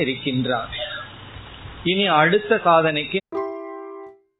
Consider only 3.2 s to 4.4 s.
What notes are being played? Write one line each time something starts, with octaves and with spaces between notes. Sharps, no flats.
E4 G4 C6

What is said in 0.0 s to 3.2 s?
இருக்கின்றான். இனி அடுத்த சாதனைக்கு